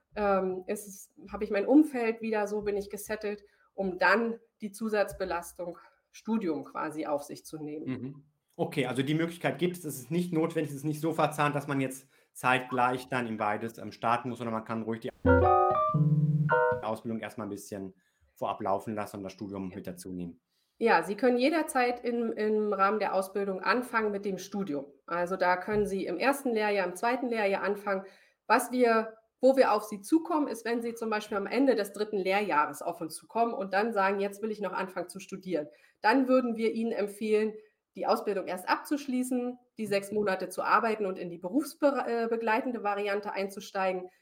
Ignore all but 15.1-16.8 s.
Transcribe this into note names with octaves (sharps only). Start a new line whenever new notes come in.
F2 C4 B4 C#5 A#5 F6
F#4 C5 D5 F#5 G5 D#6
D#5 D6
D3 E3
B4 D#5 A#5 C6 F6 F#6